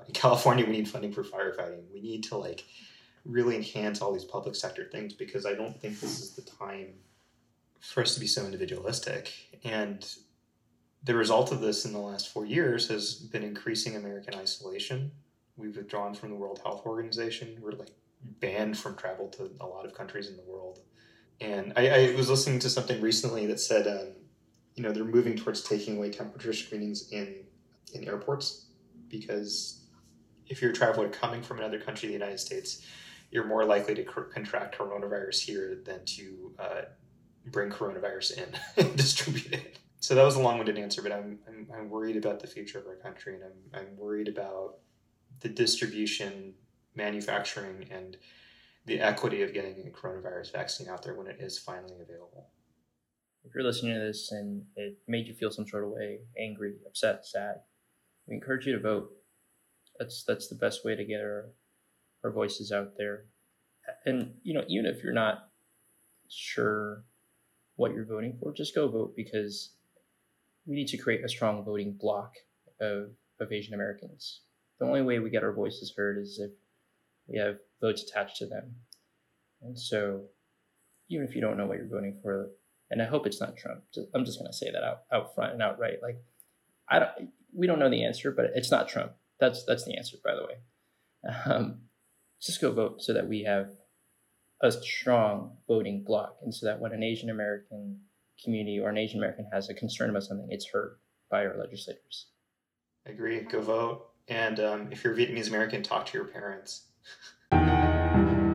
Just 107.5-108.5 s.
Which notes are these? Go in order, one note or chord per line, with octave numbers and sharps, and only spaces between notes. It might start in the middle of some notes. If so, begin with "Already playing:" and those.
E2 D#3 G5
F#5
D#5
G2 E3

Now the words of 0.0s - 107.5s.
in California, we need funding for firefighting. We need to like really enhance all these public sector things because I don't think this is the time for us to be so individualistic. And the result of this in the last four years has been increasing American isolation. We've withdrawn from the World Health Organization. We're like banned from travel to a lot of countries in the world. And I, I was listening to something recently that said um, you know they're moving towards taking away temperature screenings in in airports because if you're a traveler coming from another country, the United States, you're more likely to cr- contract coronavirus here than to uh, bring coronavirus in and distribute it. So that was a long-winded answer, but I'm, I'm, I'm worried about the future of our country, and I'm I'm worried about the distribution, manufacturing, and the equity of getting a coronavirus vaccine out there when it is finally available if you're listening to this and it made you feel some sort of way, angry, upset, sad, we encourage you to vote. That's that's the best way to get our our voices out there. And you know, even if you're not sure what you're voting for, just go vote because we need to create a strong voting bloc of, of Asian Americans. The only way we get our voices heard is if we have votes attached to them. And so, even if you don't know what you're voting for, and I hope it's not Trump. I'm just going to say that out, out front and outright. Like, I don't, we don't know the answer, but it's not Trump. That's that's the answer, by the way. Um, go vote so that we have a strong voting bloc, and so that when an Asian American community or an Asian American has a concern about something, it's heard by our legislators. I agree. Go vote, and um, if you're Vietnamese American, talk to your parents.